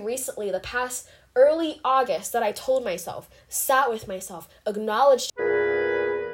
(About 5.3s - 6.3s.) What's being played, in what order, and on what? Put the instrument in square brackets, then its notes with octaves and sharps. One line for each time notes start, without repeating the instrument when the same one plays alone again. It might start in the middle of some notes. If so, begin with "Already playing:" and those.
[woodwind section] E2 A#2 G#4 A#4 B4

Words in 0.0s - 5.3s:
recently, the past early August, that I told myself, sat with myself, acknowledged